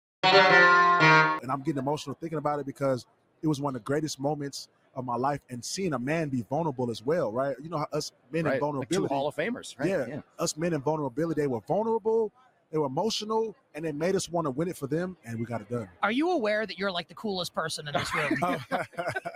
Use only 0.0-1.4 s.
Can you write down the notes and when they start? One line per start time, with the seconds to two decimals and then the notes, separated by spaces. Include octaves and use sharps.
0.23 F#3
0.32 G3
0.36 F#3
0.50 F3
1.00 D#3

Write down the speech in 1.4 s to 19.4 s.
And I'm getting emotional thinking about it because it was one of the greatest moments of my life, and seeing a man be vulnerable as well, right? You know, us men in Right. Like two vulnerability, Hall of Famers, right? yeah, us men in vulnerability, they were vulnerable, they were emotional, and they made us want to win it for them, and we got it done. Are you aware that you're like the coolest person in this room?